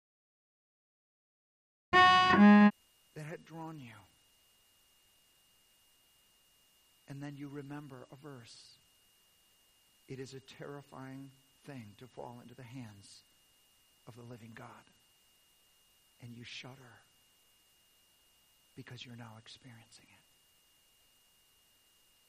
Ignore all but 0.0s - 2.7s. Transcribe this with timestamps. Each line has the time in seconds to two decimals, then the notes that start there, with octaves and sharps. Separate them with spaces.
1.94 F#4
2.37 G#3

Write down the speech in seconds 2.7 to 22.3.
that had drawn you. And then you remember a verse. It is a terrifying thing to fall into the hands of the living God. And you shudder because you're now experiencing it.